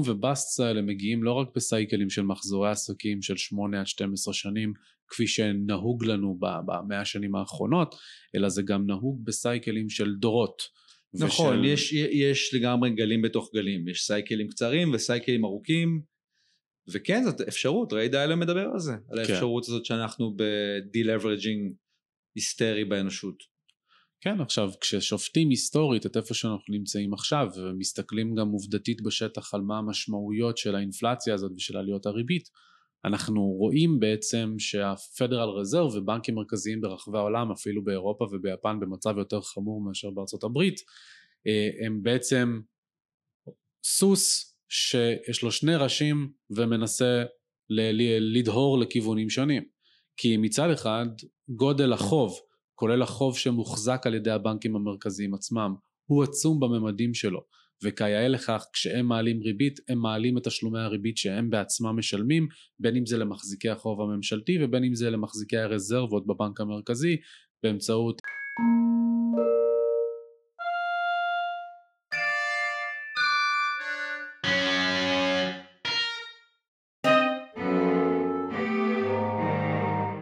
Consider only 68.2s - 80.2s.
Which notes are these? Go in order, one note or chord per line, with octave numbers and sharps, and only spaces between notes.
G#6 C#7
A#3 A#5
A#4 D5
F5
D5 F5 A6 D7 E7
C5 D6 F#6
D4 C#5
F#3 C#4
A#4
C4 D#5
F#2 F3 F#3 B3 A4
A3 B3 G4
G#2
D#3 G3 A3